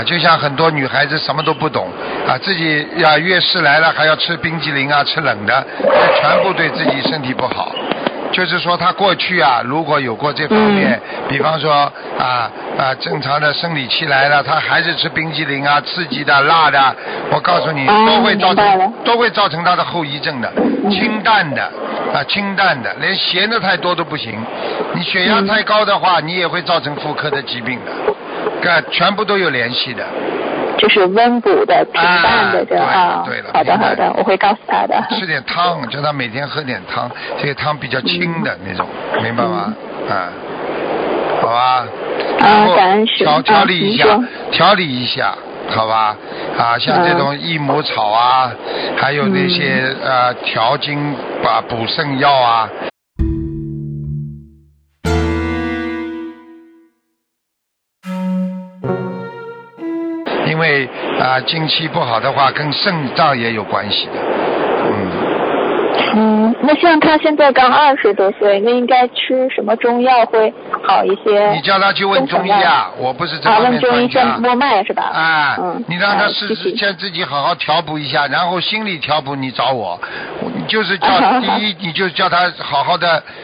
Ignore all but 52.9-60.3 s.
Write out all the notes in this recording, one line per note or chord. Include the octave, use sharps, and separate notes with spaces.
D2 E4
E2 A#3 B3 E4 A4 F5
F#3
C3 F#3 A#4
E4